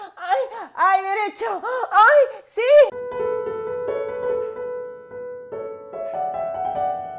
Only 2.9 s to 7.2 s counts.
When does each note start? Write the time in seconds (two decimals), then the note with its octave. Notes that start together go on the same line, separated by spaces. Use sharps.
2.92 B4
3.12 B4
3.19 A4
3.46 A4
3.67 B4
3.88 A4 C#5
4.08 B4
4.23 B4
4.29 A4
4.56 B4
5.11 B4
5.52 A4 C#5
5.93 C#5 E5
6.14 D5 F#5
6.34 E5 G5
6.54 F#5
6.65 G5
6.75 D5 F#5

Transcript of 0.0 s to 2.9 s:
¡Ay! ¡Ay, derecho! ¡Ay! ¡Sí!